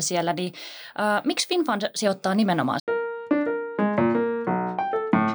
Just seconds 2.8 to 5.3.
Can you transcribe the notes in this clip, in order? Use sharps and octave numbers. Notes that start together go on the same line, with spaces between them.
A#4
D4
A#4
G#3
A#2
A#3
B1
G5
A4
A2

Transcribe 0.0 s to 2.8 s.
siellä, niin äh, miksi FinFund sijoittaa nimenomaan